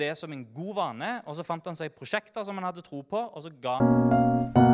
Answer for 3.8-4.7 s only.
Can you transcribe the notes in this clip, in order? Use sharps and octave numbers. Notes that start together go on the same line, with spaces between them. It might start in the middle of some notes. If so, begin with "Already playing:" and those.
Already playing: B2 A#3 C#4
F5
B2 A#3 F#5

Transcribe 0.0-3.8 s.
det som en god vane. og Så fant han seg prosjekter som han hadde tro på, og så ga